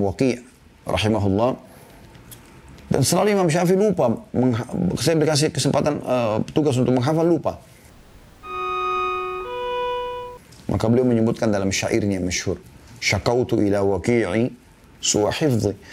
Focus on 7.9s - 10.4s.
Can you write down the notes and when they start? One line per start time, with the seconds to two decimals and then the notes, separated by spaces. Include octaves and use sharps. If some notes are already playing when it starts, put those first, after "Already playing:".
8.47 F#4 D#6
9.43 B4